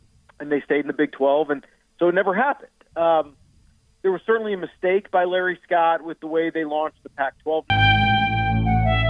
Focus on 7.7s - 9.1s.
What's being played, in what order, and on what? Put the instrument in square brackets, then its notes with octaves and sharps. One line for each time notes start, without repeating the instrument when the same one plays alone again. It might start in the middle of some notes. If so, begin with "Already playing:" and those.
Already playing: [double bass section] G#1 G#2 [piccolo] G5
[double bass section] A1 A2
[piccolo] F#5
E5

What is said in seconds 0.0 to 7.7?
and they stayed in the Big 12, and so it never happened. Um, there was certainly a mistake by Larry Scott with the way they launched the Pac-12